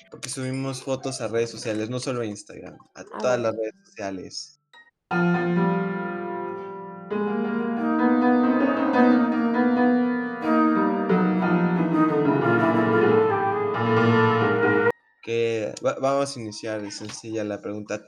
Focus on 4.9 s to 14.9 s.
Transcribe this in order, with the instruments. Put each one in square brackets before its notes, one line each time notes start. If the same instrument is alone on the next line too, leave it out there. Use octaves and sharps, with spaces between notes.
[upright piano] F3
F3
G3
G#3
A#3
A#3
A#3
[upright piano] A#3 [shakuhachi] D#4
[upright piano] B3
B3
C4
C#4
C4
B3
A#3
A#3
B3
B3
[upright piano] A#3 [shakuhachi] D#4
[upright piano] G3
[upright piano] F#3 [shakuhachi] D#4
[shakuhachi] E4
[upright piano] F3 [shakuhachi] D#4
[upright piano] E3 [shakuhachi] D#4
[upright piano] D#3 [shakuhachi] D#4
[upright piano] D3 [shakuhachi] D#4
[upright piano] C#3 [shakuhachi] E4
[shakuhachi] F#4
[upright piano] A#2 [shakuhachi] F4
[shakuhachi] E4
[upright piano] A#2
[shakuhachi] E4
[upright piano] A2
[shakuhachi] F4
[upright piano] G#2
[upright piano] A2 [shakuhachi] A4
[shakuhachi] G4
G#4
[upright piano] A#2 [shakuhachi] A4
[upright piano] A2
[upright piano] A#2 [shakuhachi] A#4
[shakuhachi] A4
[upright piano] G#2 [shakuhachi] A#4
[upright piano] G#2